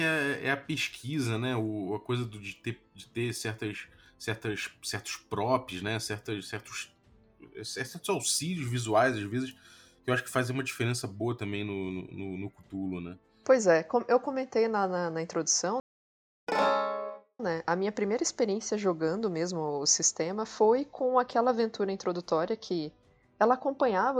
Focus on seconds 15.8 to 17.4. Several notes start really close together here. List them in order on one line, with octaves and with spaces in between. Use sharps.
B4 A4 G#3 C#4 G#4